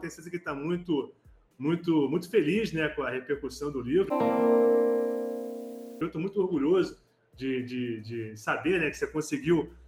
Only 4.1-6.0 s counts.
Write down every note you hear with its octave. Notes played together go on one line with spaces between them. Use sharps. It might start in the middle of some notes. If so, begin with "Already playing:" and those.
Already playing: C4 D4 E4
A#3